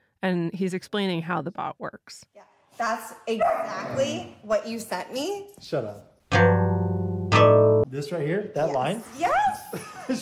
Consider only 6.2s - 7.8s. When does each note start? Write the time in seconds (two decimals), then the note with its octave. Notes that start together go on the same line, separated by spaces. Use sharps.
6.32 G2 F3 F#3
7.32 A2 D#4 A4 D5 E5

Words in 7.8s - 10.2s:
This right here? That Yes. line? Yes.